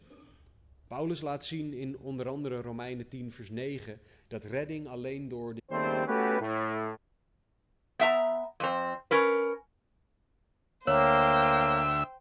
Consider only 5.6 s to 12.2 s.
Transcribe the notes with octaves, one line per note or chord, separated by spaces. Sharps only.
D#2 C#3 G3 A3 C4 C5
A3 B3 C#4 F#4 G4 B4
A2
B3 E5 A#5
F2 C4
C#4 A#4 B4
D2 A#3 C5 C#5 E5 G5 E6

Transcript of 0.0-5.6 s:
Paulus laat zien in onder andere Romeinen 10, vers 9 dat redding alleen door de